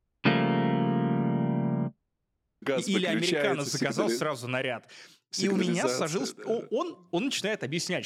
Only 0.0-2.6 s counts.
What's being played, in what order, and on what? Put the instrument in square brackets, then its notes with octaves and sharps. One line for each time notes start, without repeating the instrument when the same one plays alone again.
[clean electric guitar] C#3 F3 G3 A3 A#3